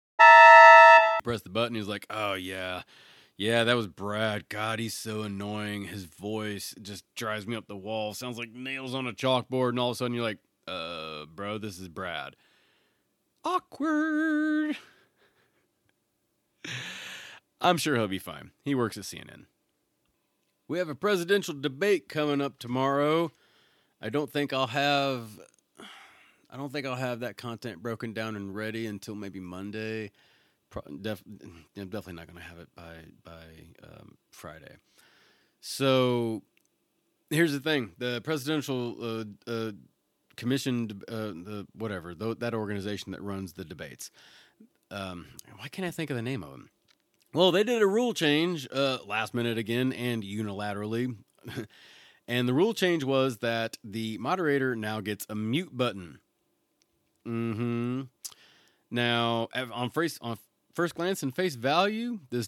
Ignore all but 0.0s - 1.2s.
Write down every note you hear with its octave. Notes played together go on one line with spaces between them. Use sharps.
E5 A5 A#5